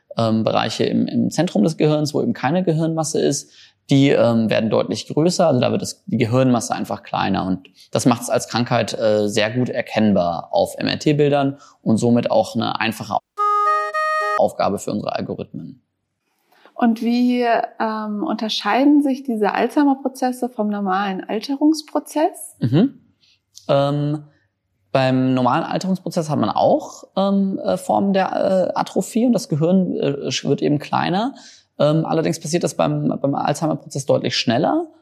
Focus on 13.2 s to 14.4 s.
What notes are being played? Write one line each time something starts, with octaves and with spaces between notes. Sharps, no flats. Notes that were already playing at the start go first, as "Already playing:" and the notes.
G#4
D#5
D#5
G#4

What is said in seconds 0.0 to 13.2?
Bereiche im, im Zentrum des Gehirns, wo eben keine Gehirnmasse ist, die ähm, werden deutlich größer, also da wird das, die Gehirnmasse einfach kleiner und das macht es als Krankheit äh, sehr gut erkennbar auf MRT-Bildern und somit auch eine einfache